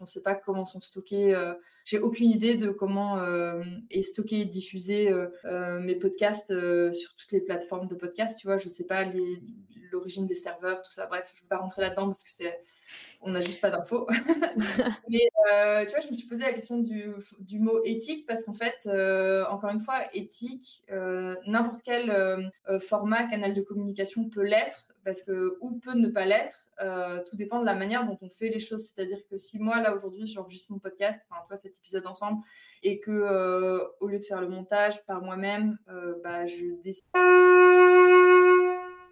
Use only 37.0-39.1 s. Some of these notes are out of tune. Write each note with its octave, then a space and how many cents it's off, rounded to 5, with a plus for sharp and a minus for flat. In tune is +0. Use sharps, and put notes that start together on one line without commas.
F#4 -35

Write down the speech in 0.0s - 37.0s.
ne sait pas comment sont stockés. Euh, j'ai aucune idée de comment euh, est stocké et diffusé euh, mes podcasts sur toutes les plateformes de podcasts. Tu vois, je ne sais pas l'origine des serveurs, tout ça. Bref, je ne vais pas rentrer là-dedans parce que c'est, on n'a juste pas d'infos. Mais tu vois, je me suis posé la question du, du mot éthique parce qu'en fait, encore une fois, éthique, n'importe quel format, canal de communication peut l'être parce que ou peut ne pas l'être, euh, tout dépend de la manière dont on fait les choses. C'est-à-dire que si moi là aujourd'hui j'enregistre mon podcast, enfin toi cet épisode ensemble, et que euh, au lieu de faire le montage par moi-même, euh, bah, je